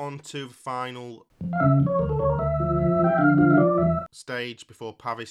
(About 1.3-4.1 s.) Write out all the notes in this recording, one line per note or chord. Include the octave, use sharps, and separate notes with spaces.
F2
F5
C#3 E5
F2
C#5
D2 A#4
A4
D2 C#5
A#4
D2 E5
F3
F2
F2 G5
D3 F5
F3 F5
E5
F3 D5
E2 E5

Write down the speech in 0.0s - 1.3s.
on to the final